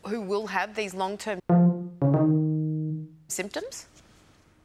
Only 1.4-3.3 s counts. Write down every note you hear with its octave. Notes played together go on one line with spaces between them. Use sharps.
F3
C#3
D#3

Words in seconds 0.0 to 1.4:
who will have these long-term